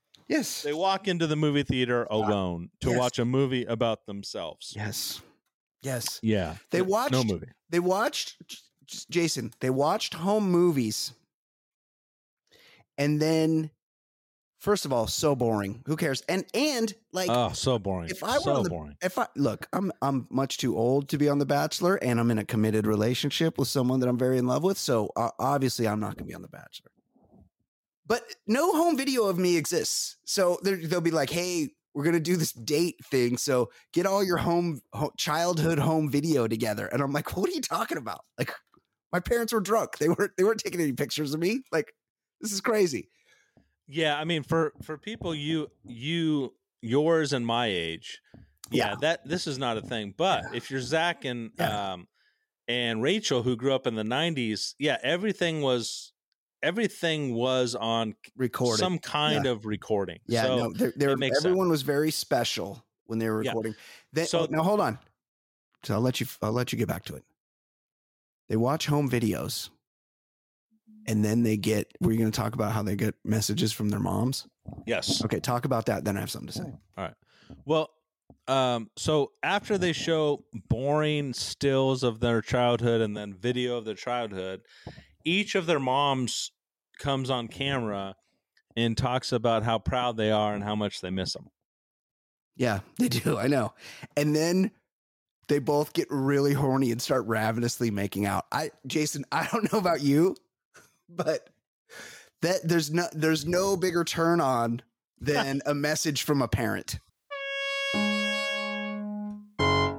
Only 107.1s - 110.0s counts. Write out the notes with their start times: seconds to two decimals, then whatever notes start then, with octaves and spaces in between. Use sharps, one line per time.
107.32 C#5
107.94 G#3
109.59 F#1 C6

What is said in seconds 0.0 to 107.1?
Yes. they walk into the movie theater ah, alone to Yes. watch a movie about themselves. yes. Yes. Yeah, They watched- no movie. They watched Jason. They watched home movies, and then first of all, so boring. Who cares? And and like Oh, so boring. if I were so the, boring. if I look, I'm I'm much too old to be on The Bachelor, and I'm in a committed relationship with someone that I'm very in love with. So uh, obviously, I'm not going to be on The Bachelor. But no home video of me exists. So they'll be like, "Hey, we're going to do this date thing. So get all your home ho- childhood home video together." And I'm like, "What are you talking about? Like, my parents were drunk. They weren't they weren't taking any pictures of me. Like, this is crazy." Yeah, I mean for for people you you yours and my age, yeah, Yeah. that this is not a thing. But if you're Zach and Yeah. um and Rachel who grew up in the '90s, yeah, everything was everything was on recording some kind Yeah. of recording. Yeah, so, no, they're, they're, it makes everyone was very special when they were Yeah. recording. Then, So- oh, now hold on. So I'll let you. I'll let you get back to it. They watch home videos, and then they get. Were you going to talk about how they get messages from their moms? yes. Okay, talk about that. Then I have something to say. All right well, um, so after they show boring stills of their childhood and then video of their childhood, each of their moms comes on camera and talks about how proud they are and how much they miss them. Yeah, they do. I know. And then they both get really horny and start ravenously making out. I, Jason, I don't know about you, but that there's no there's no bigger turn on than a message from a parent.